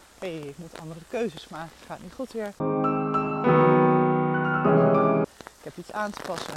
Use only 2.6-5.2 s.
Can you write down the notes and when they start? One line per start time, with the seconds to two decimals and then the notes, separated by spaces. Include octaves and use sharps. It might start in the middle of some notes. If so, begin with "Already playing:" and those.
Already playing: D#3 G#3 C4 D#4 D6
2.84 E6
3.14 E6
3.44 D#3 F#3 B3
4.34 F#6
4.44 F6
4.54 E6
4.64 C3 E3 G#3 C#4 D#6
4.95 D6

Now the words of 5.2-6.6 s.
Ik heb iets aan te passen.